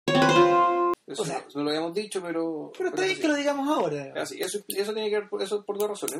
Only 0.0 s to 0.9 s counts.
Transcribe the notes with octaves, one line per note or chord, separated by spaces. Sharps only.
C#5
C4
B4
C5
F4